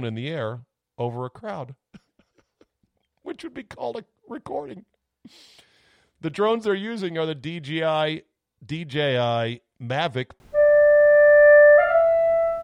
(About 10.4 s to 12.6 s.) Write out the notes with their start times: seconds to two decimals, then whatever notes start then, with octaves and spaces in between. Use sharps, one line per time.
10.54 D5
11.78 F5
11.89 E5